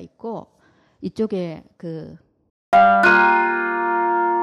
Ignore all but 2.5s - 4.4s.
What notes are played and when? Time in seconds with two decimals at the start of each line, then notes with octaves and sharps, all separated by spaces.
2.73 G3 F5
3.03 A#3 F4 F#6 D#7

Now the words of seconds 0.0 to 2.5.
있고 이쪽에 그